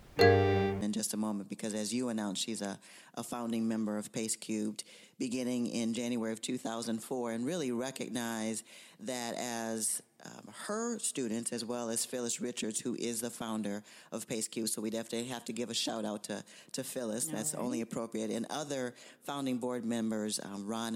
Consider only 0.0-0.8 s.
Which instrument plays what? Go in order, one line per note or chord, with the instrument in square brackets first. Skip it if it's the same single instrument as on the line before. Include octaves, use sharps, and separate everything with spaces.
[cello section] G2 [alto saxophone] G4 [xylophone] G#4 F5 [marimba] A#4 G#6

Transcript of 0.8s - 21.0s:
in just a moment because, as you announced, she's a, a founding member of Pace Cubed, beginning in January of 2004, and really recognize that as um, her students as well as Phyllis Richards, who is the founder of Pace Cube. So we definitely have to give a shout out to, to Phyllis. That's right. only appropriate. And other founding board members, um, Ron